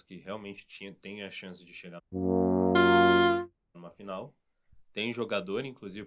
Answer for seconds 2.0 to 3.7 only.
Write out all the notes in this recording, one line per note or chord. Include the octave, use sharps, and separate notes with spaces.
F#2 A#3
F4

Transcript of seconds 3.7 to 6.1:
numa final. Tem jogador, inclusive,